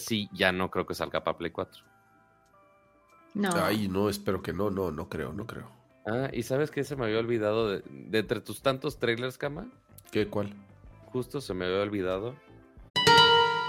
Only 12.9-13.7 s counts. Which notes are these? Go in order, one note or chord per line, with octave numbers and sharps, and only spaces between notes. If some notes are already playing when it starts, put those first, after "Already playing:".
B5
A#4
B5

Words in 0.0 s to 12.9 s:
sí, ya no creo que salga para Play 4. No. Ay, no, espero que no, no, no creo, no creo. Ah, y sabes que se me había olvidado de, de entre tus tantos trailers, Kama. ¿Qué, cuál? Justo se me había olvidado